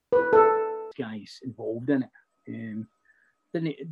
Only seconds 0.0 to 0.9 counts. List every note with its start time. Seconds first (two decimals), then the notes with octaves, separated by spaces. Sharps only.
0.13 B4
0.33 A4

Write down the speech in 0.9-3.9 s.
guys involved in it. Um, didn't